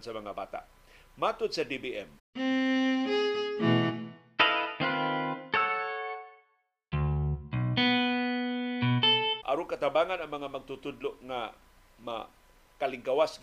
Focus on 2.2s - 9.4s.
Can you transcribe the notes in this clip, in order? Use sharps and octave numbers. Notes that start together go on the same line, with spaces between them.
C4
G#4
B2 E3 A3
E4 A4 B4 D#5 F5
D#3 C4 F4 B4
A4 C#5 F#5 E6
D2
B1
B3
B2
A4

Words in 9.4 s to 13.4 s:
aron katabangan ang mga magtutudlo nga makalingkawas